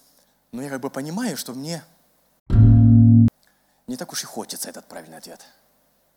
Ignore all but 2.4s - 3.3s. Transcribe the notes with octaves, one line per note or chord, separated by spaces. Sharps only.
A1 A#3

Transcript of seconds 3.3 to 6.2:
не так уж и хочется этот правильный ответ.